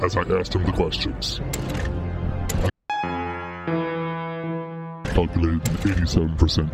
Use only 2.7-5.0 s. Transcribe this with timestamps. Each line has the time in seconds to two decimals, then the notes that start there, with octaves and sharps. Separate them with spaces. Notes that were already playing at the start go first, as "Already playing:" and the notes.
2.90 G#5
3.03 F2
3.67 E3
4.44 E3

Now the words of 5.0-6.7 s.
calculated an 87%